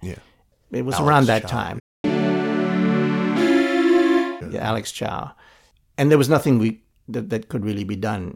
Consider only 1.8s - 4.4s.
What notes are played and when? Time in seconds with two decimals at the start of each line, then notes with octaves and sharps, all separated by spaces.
2.04 D3 F#3 A3 D4
3.35 C#4 E4 F4 A6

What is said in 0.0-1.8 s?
Yeah, it was Alex around that Chow, time.